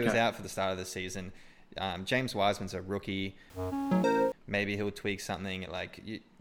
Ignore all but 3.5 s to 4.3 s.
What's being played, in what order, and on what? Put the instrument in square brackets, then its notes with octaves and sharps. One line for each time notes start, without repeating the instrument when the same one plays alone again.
[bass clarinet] F#2
C#4
[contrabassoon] A1 [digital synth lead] F#3
[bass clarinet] A#4 [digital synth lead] C5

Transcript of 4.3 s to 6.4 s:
Maybe he'll tweak something. Like you,